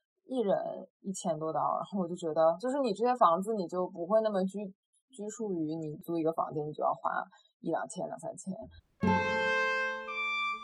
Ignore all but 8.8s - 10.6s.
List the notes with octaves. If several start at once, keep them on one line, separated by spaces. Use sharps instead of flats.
A3 A4 C5
D6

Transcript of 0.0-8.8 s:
一人一千多刀，然后我就觉得就是你这些房子你就不会那么拘拘束于你租一个房间你就要花一两千两三千。